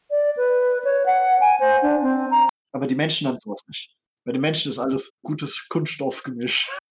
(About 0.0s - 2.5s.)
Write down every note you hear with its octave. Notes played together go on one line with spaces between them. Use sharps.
D5
B4
C#5
F#5
G#5
C5
D4
C4
A#5